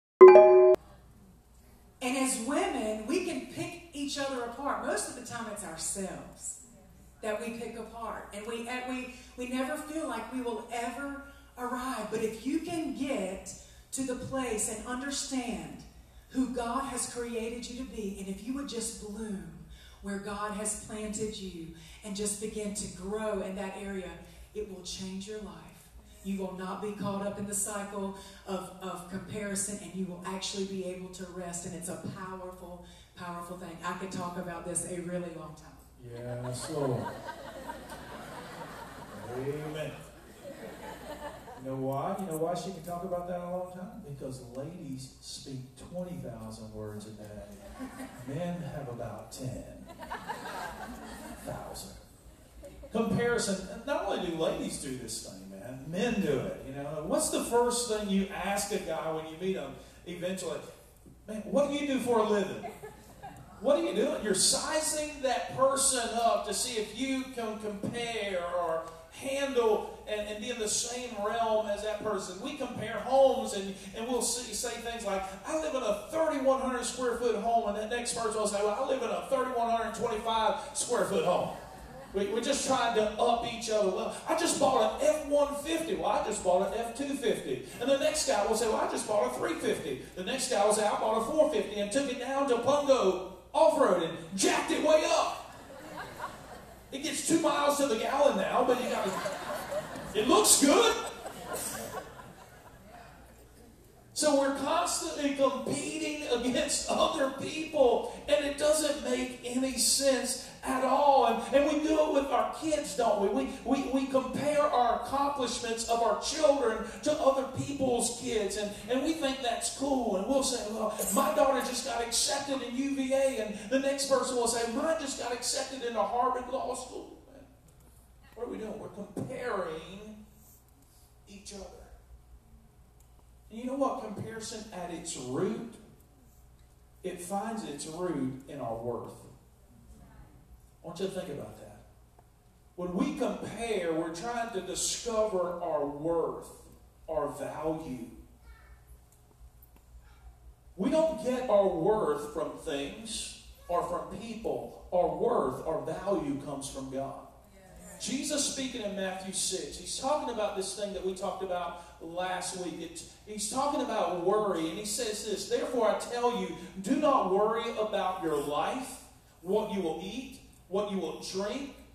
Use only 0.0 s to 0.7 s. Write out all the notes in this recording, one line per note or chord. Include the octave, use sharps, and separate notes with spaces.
F#4
G#5
D#5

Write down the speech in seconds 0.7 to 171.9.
And as women, we can pick each other apart. Most of the time, it's ourselves that we pick apart. And we, we, we never feel like we will ever arrive. But if you can get to the place and understand who God has created you to be, and if you would just bloom where God has planted you and just begin to grow in that area, it will change your life. You will not be caught up in the cycle of, of comparison, and you will actually be able to rest. And it's a powerful, powerful thing. I could talk about this a really long time. Yes, Lord. Amen. You know why? You know why she can talk about that a long time? Because ladies speak 20,000 words a day. Men have about 10,000. Comparison. Not only do ladies do this thing, man, men do it. You know, what's the first thing you ask a guy when you meet him eventually? Man, what do you do for a living? What are you doing? You're sizing that person up to see if you can compare or handle and, and, be in the same realm as that person. We compare homes and, and we'll see, say things like, I live in a 3,100 square foot home, and that next person will say, Well, I live in a 3,125 square foot home. We, we're just trying to up each other. Well, I just bought an F 150. Well, I just bought an F 250. And the next guy will say, Well, I just bought a 350. The next guy will say, I bought a 450 and took it down to Pungo off road and jacked it way up. It gets two miles to the gallon now, but you got it looks good. So we're constantly competing against other people, and it doesn't make any sense at all. And, and we do it with our kids, don't we? We, we? we compare our accomplishments of our children to other people's kids, and, and we think that's cool. And we'll say, well, my daughter just got accepted in UVA, and the next person will say, mine just got accepted into Harvard Law School. What are we doing? We're comparing each other. And you know what? Comparison at its root, it finds its root in our worth. I want you to think about that. When we compare, we're trying to discover our worth, our value. We don't get our worth from things or from people. Our worth, our value comes from God. Jesus speaking in Matthew 6, he's talking about this thing that we talked about last week. It's, he's talking about worry, and he says this Therefore, I tell you, do not worry about your life, what you will eat, what you will drink,